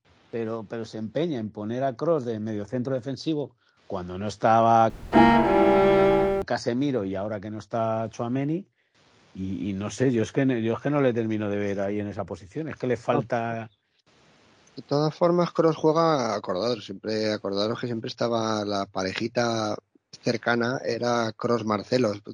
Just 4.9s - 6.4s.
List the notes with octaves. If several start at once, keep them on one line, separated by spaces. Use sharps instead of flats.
C#2 A#3 E4 G#5
G3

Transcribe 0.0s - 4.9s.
pero, pero se empeña en poner a Cross de medio centro defensivo cuando no estaba